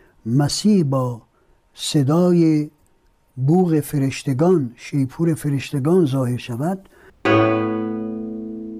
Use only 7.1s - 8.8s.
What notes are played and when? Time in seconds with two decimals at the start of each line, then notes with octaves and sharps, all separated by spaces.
7.25 A2 B3 B4 C#5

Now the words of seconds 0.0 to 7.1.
مسیح با صدای بوغ فرشتگان شیپور فرشتگان ظاهر شود